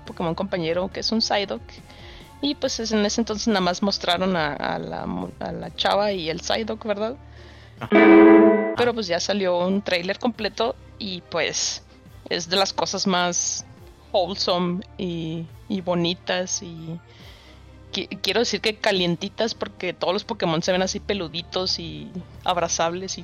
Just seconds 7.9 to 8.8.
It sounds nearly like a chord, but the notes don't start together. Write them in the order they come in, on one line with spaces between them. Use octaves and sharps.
G#3 E4 A3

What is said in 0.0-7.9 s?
Pokémon compañero que es un Psyduck. Y pues es- en ese entonces nada más mostraron a, a la, mu- a la chava y el Psyduck, ¿verdad? Ajá.